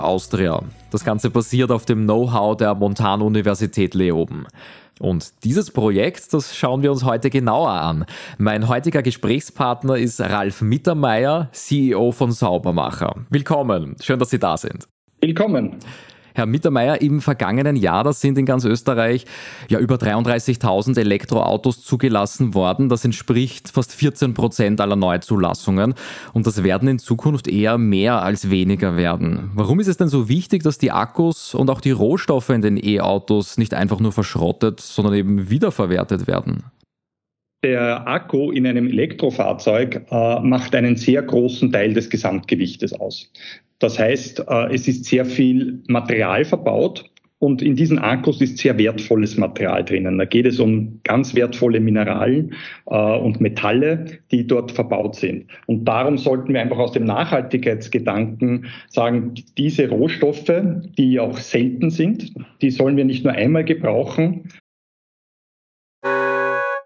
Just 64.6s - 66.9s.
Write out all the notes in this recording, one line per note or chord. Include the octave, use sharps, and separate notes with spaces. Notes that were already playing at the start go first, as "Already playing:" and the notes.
C3 B4 C#5 G#5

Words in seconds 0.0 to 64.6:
Austria. Das Ganze basiert auf dem Know-how der Montanuniversität Leoben. Und dieses Projekt, das schauen wir uns heute genauer an. Mein heutiger Gesprächspartner ist Ralf Mittermeier, CEO von Saubermacher. Willkommen, schön, dass Sie da sind. Willkommen. Herr Mittermeier, im vergangenen Jahr, das sind in ganz Österreich ja über 33.000 Elektroautos zugelassen worden. Das entspricht fast 14 Prozent aller Neuzulassungen. Und das werden in Zukunft eher mehr als weniger werden. Warum ist es denn so wichtig, dass die Akkus und auch die Rohstoffe in den E-Autos nicht einfach nur verschrottet, sondern eben wiederverwertet werden? Der Akku in einem Elektrofahrzeug äh, macht einen sehr großen Teil des Gesamtgewichtes aus. Das heißt, äh, es ist sehr viel Material verbaut und in diesen Akkus ist sehr wertvolles Material drinnen. Da geht es um ganz wertvolle Mineralien äh, und Metalle, die dort verbaut sind. Und darum sollten wir einfach aus dem Nachhaltigkeitsgedanken sagen, diese Rohstoffe, die auch selten sind, die sollen wir nicht nur einmal gebrauchen,